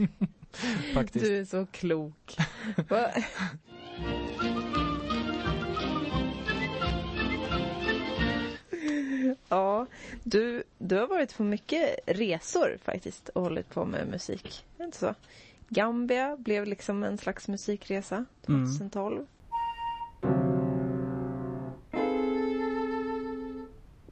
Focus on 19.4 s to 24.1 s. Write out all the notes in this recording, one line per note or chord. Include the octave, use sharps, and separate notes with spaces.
A#5
D2 C3 F3 F#3
C4 D#4 F4 G#4 A4 B4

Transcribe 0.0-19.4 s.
Faktiskt. Du är så klok. Ja, du, du har varit på mycket resor faktiskt och hållit på med musik. Inte så? Gambia blev liksom en slags musikresa 2012.